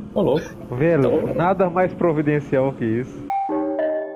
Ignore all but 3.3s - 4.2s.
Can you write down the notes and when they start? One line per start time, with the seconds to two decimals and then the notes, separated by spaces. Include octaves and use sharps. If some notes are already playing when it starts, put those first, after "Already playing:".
Already playing: G5
3.49 D#4 G4 C#5
3.79 D#5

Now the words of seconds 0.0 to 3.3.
Ô, louco. Velho, nada mais providencial que isso.